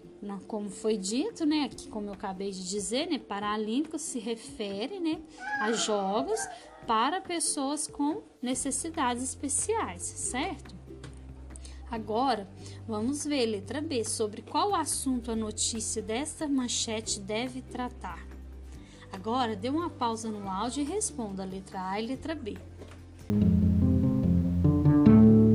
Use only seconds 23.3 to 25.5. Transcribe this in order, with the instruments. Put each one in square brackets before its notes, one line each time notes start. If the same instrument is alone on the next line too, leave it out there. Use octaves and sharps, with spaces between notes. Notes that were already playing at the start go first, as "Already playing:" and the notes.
Already playing: [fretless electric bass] G#2 G#3
F2
F2
C3
C3
F2
F2
D3
D3
D2 A2 A3
D2